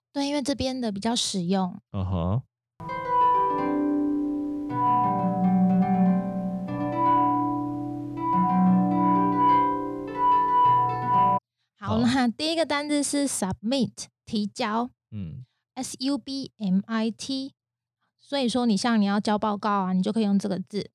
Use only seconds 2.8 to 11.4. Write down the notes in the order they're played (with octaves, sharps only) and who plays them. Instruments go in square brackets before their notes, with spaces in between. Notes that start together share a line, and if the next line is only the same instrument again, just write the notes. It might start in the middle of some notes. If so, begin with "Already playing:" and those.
Already playing: [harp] A2 E3
C5
B4
A4
G4
D4
C4
B2 B3
A3
G3
F#3
G3
F#3
G3
A3
C4
B2 D4
D4
E4
F#4
E4
F#3
C4
B2 D4
E4
G4
B4
C5
A4
B4
A4
B4
B2 A4
A4
B3
G3